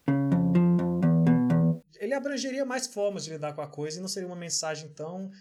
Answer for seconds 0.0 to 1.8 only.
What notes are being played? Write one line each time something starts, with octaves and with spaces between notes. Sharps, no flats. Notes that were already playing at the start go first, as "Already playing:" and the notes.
C#3
F2
F3
F2
E2
B2
E2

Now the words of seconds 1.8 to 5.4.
Ele abrangeria mais formas de lidar com a coisa e não seria uma mensagem tão